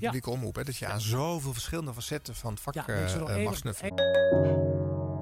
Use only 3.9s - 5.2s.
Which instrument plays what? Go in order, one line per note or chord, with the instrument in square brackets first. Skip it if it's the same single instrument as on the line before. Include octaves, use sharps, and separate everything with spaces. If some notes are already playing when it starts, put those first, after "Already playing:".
Already playing: [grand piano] F#2 F3
[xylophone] C#5
C#5
[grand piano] F#1 F#2 D#3 F#3